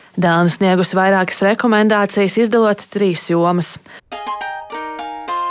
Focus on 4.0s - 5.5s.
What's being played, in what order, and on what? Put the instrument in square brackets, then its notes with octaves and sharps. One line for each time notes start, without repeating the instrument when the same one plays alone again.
[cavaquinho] G#4 D#5 F5 G#5
G#5 C6
G5 A#5
D#4 A#4 D5
F5 G#5
F4 C5 D#5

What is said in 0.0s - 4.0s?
Dāna sniegusi vairākas rekomendācijas, izdalot trīs jomas-